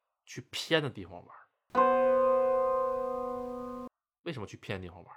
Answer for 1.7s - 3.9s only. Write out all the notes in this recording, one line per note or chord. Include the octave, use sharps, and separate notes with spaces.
B3 C5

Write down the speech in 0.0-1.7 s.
去偏的地方玩。